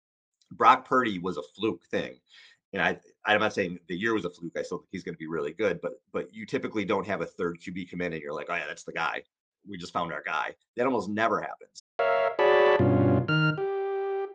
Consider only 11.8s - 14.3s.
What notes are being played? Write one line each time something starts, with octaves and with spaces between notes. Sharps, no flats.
A#4 C#5 E5 F5
F#4 G#4 C#5 D5 A5 B5
G2 B2 C#4 F4
D#3 F6
G4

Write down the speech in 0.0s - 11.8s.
Brock Purdy was a fluke thing. And I, I'm not saying the year was a fluke. I still think he's going to be really good, but but you typically don't have a third QB come in and you're like, oh yeah, that's the guy. We just found our guy. That almost never happens.